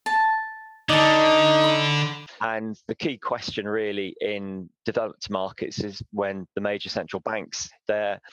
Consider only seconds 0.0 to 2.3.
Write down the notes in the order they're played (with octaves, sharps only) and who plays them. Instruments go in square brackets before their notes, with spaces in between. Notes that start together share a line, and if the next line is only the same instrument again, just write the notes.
[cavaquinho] A5
[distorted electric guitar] D3 [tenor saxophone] D#4 [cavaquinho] D5 A5
[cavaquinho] B5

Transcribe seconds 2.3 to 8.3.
And the key question, really, in developed markets is when the major central banks there,